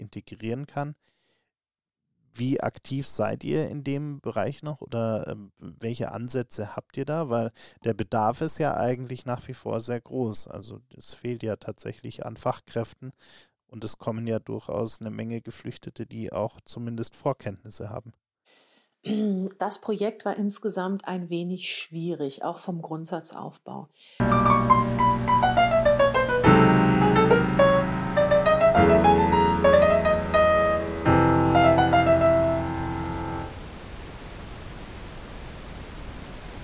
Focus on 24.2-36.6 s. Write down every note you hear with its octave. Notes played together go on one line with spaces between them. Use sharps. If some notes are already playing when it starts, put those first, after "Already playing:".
Already playing: B1 A#2 G3
D6
D6
C#6
C6
B5
B5
F#5
F5
E5
D5
C#5
C5
B4
C#2 C3 D#3 F#3 A4
G#4
A4
A#4
C#5
D5
D5
D#5
E5
E2 C#3 F#3 A3 F5
E5
G#5
A5
A#5
C#5
D5
D#5
E5
D#5
D#5
F2 C3 E3
F5
E5
F#5
F5
E5
E5